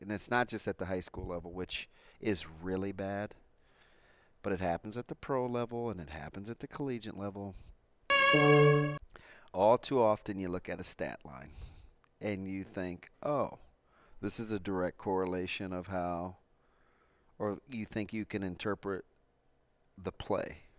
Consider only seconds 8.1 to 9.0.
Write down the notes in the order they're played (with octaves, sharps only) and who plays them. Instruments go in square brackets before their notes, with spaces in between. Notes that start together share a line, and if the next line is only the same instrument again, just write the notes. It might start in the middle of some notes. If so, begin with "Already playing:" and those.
Already playing: [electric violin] C#5
[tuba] D3